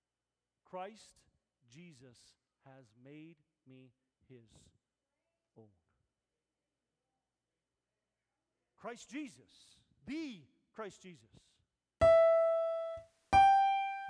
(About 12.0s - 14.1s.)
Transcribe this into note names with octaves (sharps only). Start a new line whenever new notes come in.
E5
G5